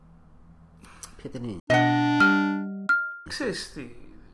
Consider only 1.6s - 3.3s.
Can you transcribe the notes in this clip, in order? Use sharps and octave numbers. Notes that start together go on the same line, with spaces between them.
B2 D4 D#5 F#5
G3 F6
F6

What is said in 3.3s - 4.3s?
ξέρεις τι,